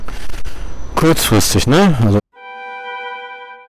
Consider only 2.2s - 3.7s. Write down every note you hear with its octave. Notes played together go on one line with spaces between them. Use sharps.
B4 G5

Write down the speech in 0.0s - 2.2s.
Kurzfristig, ne? Also